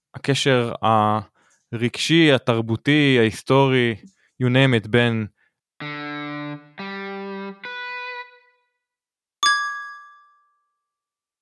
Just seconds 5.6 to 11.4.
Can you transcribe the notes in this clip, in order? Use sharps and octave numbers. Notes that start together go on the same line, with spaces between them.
D3
G3
B4
D6 G#6